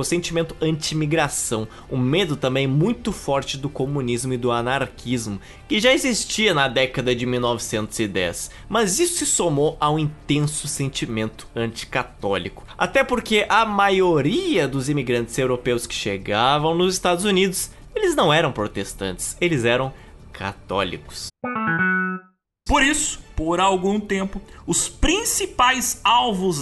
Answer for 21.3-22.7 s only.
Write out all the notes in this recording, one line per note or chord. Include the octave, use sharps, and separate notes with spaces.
B3
A3
E3
F#3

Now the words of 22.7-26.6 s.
Por isso, por algum tempo, os principais alvos